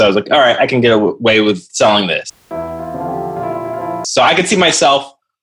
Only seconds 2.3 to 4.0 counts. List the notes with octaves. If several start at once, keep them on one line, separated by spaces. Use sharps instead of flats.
E2 E4
F4
D3 F3
F4
G4
A#2 F4
E4
F4
E4
F4
F3 E4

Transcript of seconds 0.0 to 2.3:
So I was like, all right, I can get away with selling this.